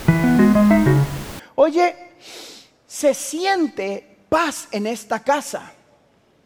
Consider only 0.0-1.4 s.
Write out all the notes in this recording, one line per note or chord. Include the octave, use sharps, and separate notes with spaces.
E3
B3
G#3 F#4
G#3 D#5
D#4 E5
C#3 F#4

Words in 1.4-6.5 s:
oye, se siente paz en esta casa.